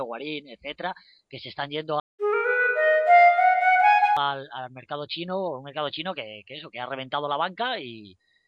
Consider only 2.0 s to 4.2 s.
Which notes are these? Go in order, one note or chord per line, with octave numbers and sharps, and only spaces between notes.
G#4
A#4
B4
D#5
F5
F#5
F#5
F#5
G#5
G#5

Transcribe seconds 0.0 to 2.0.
Guarín, etcétera, que se están yendo